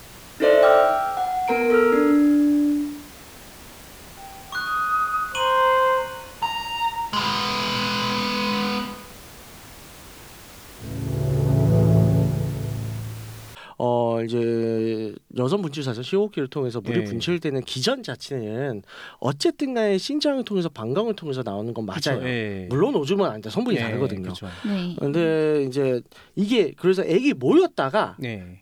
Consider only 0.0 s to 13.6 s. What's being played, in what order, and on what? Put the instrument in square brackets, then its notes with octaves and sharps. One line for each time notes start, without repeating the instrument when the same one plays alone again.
[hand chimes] D#4 E4 A4 C5 D5 E5
G5 D6 E6 F6
F#5
B3 A#4 A#5 D7
A4 E6 F6
D4
[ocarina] G5
[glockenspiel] C#6 F#6 [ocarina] D#6
[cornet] C5 [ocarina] A#5 [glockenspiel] C#6 D#7 F#7
[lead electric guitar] A#5
G#3 B3
[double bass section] A1 D2 A2 C#3 E3 A3